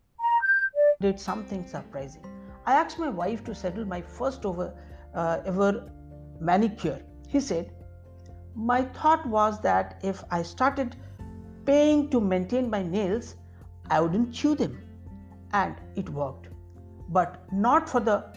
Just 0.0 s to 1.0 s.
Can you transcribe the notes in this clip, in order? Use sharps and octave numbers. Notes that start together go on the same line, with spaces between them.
A#5
G6
D5